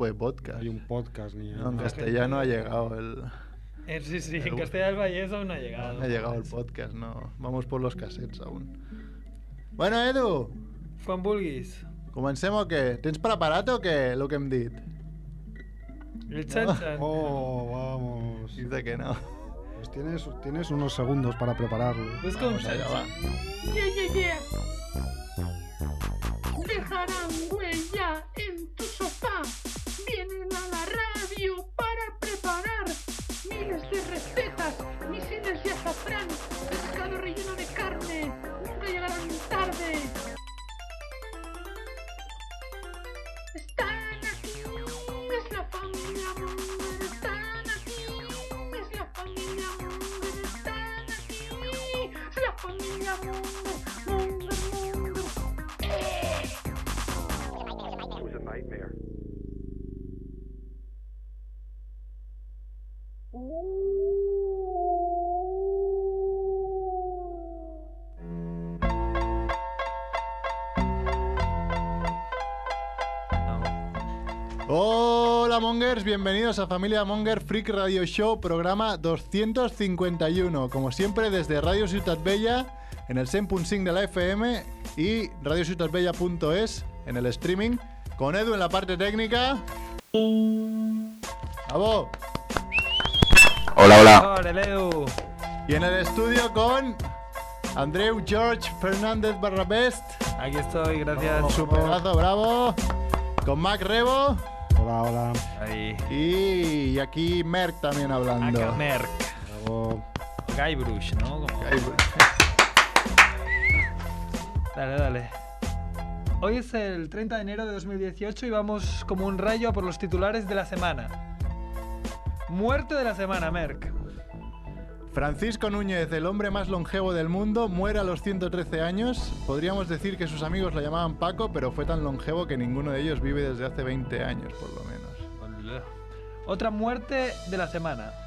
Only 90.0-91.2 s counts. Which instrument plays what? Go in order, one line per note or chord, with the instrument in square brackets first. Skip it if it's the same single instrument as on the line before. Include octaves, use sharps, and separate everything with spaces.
[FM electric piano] A3